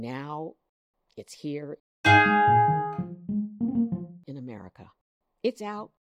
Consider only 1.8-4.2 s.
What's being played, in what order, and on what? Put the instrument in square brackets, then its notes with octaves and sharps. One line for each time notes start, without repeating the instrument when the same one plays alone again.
[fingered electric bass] G#2 [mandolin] D#4 G#4 F5
[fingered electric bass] G#3
A#2
D#3
F3
G#3
A#3
C4
A#3
F3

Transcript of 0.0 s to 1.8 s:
now it's here